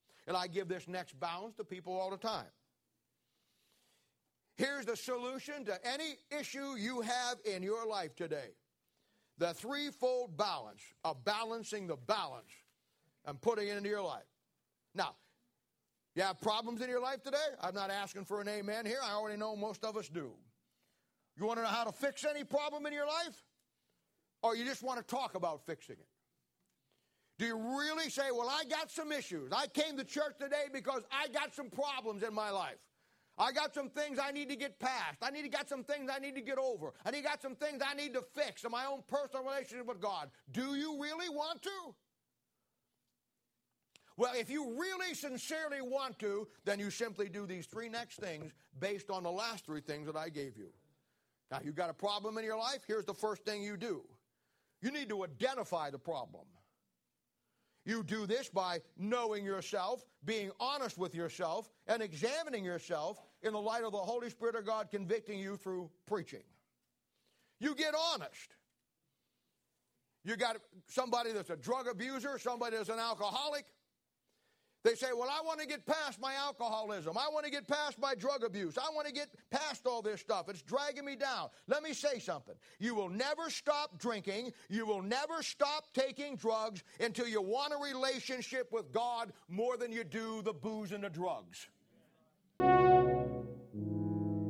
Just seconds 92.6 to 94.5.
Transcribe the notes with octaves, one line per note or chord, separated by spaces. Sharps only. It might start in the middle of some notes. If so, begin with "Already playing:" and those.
Already playing: C#2 B2 F#4
G#2 E3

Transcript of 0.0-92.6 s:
And I give this next balance to people all the time. Here's the solution to any issue you have in your life today the threefold balance of balancing the balance and putting it into your life. Now, you have problems in your life today? I'm not asking for an amen here. I already know most of us do. You want to know how to fix any problem in your life? Or you just want to talk about fixing it? Do you really say, Well, I got some issues. I came to church today because I got some problems in my life. I got some things I need to get past. I need to got some things I need to get over. I need got some things I need to fix in my own personal relationship with God. Do you really want to? Well, if you really sincerely want to, then you simply do these three next things based on the last three things that I gave you. Now, you got a problem in your life? Here's the first thing you do you need to identify the problem. You do this by knowing yourself, being honest with yourself, and examining yourself in the light of the Holy Spirit of God convicting you through preaching. You get honest. You got somebody that's a drug abuser, somebody that's an alcoholic, they say, Well, I want to get past my alcoholism. I want to get past my drug abuse. I want to get past all this stuff. It's dragging me down. Let me say something. You will never stop drinking. You will never stop taking drugs until you want a relationship with God more than you do the booze and the drugs.